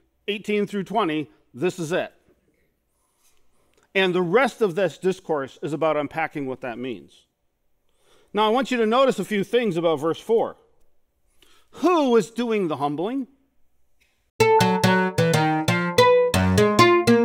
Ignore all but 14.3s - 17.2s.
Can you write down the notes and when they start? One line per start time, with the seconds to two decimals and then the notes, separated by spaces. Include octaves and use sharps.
14.40 A4
14.60 F#3
14.84 F#3
15.18 E3
15.34 D#3
15.68 F3
15.98 B4
16.34 F#2
16.58 G#3
16.79 F4
17.07 A#3